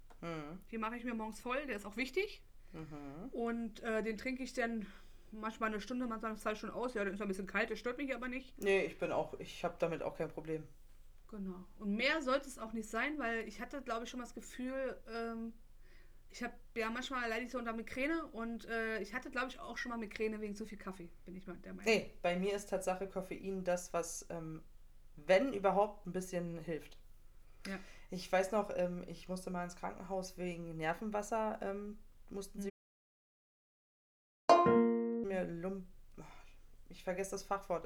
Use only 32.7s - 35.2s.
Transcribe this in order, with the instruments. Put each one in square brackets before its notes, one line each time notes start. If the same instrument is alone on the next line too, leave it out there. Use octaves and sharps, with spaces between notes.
[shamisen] F4
[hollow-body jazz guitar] A#3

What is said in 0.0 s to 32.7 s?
Mhm. Den mache ich mir morgens voll, der ist auch wichtig. Mhm. Und äh, den trinke ich dann manchmal eine Stunde, manchmal zwei Stunden aus. Ja, der ist ein bisschen kalt, der stört mich aber nicht. Nee, ich bin auch, ich habe damit auch kein Problem. Genau. Und mehr sollte es auch nicht sein, weil ich hatte, glaube ich, schon mal das Gefühl, ähm, ich habe ja manchmal leide ich so unter Migräne und äh, ich hatte, glaube ich, auch schon mal Migräne wegen zu viel Kaffee, bin ich mal der Meinung. Nee, bei mir ist Tatsache Koffein das, was, ähm, wenn überhaupt, ein bisschen hilft. Ja. Ich weiß noch, ähm, ich musste mal ins Krankenhaus wegen Nervenwasser, ähm, mussten sie